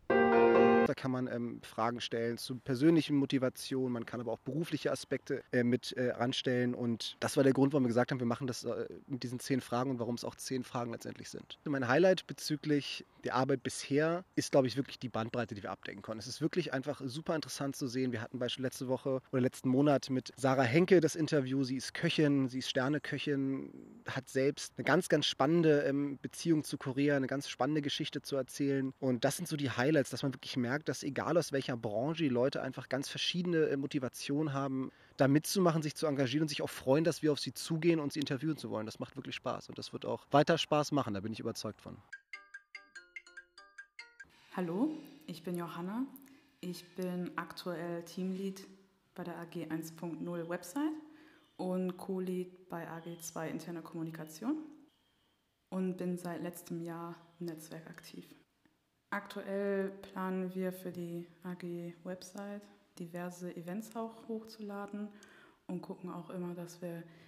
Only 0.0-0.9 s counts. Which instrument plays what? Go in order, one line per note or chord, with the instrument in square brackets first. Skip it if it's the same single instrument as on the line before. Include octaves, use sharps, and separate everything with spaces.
[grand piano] A#3 G4 C5
F4 A#4
A#3 G4 C5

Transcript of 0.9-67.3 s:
Da kann man ähm, Fragen stellen zu persönlichen Motivationen, man kann aber auch berufliche Aspekte äh, mit äh, ranstellen. Und das war der Grund, warum wir gesagt haben, wir machen das äh, mit diesen zehn Fragen und warum es auch zehn Fragen letztendlich sind. Mein Highlight bezüglich der Arbeit bisher ist, glaube ich, wirklich die Bandbreite, die wir abdecken konnten. Es ist wirklich einfach super interessant zu sehen. Wir hatten beispielsweise letzte Woche oder letzten Monat mit Sarah Henke das Interview. Sie ist Köchin, sie ist Sterneköchin, hat selbst eine ganz, ganz spannende ähm, Beziehung zu Korea, eine ganz spannende Geschichte zu erzählen. Und das sind so die Highlights, dass man wirklich merkt, dass egal aus welcher Branche die Leute einfach ganz verschiedene äh, Motivationen haben, da mitzumachen, sich zu engagieren und sich auch freuen, dass wir auf sie zugehen und sie interviewen zu wollen. Das macht wirklich Spaß und das wird auch weiter Spaß machen, da bin ich überzeugt von. Hallo, ich bin Johanna. Ich bin aktuell Teamlead bei der AG 1.0 Website und Co-Lead bei AG2 Interne Kommunikation und bin seit letztem Jahr im Netzwerk aktiv. Aktuell planen wir für die AG Website diverse Events auch hochzuladen und gucken auch immer, dass wir